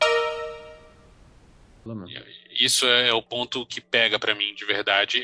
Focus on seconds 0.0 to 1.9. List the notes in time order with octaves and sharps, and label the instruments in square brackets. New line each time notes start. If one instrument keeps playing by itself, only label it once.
[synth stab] A#4 D#5 A#5 D6 E6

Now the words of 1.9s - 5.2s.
Mesmo. Isso é o ponto que pega pra mim, de verdade.